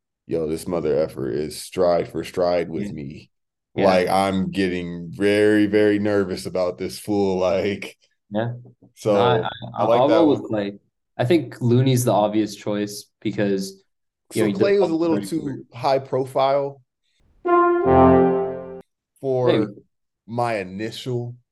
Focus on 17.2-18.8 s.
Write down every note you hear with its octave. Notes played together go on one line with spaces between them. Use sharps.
F4
F2 C3 F3 G4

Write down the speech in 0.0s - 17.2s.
yo, this mother effort is stride for stride with yeah. me. Yeah. Like I'm getting very, very nervous about this fool. Like, yeah. So no, I, I, I, like I'll that. Go with Klay. I think Looney's the obvious choice because you so know, Klay was a little too high profile